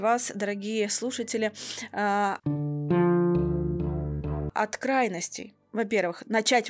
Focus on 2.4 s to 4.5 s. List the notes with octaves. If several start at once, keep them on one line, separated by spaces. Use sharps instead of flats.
D3
F3
D2
D2
D2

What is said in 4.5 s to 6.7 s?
от крайностей во-первых, начать